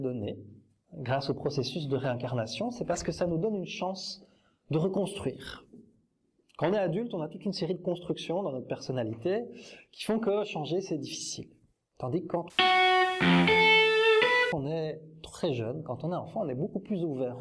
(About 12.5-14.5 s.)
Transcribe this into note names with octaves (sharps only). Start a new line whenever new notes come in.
F#4
F2
A4
B4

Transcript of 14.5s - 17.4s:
on est très jeune, quand on est enfant, on est beaucoup plus ouvert